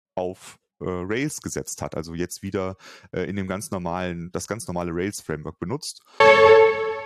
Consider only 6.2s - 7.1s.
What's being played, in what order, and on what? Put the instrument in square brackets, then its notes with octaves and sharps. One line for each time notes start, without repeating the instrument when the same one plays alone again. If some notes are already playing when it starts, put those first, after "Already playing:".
Already playing: [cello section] A4 C#5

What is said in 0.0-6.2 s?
auf äh, Rails gesetzt hat, also jetzt wieder äh, in dem ganz normalen, das ganz normale Rails-Framework benutzt.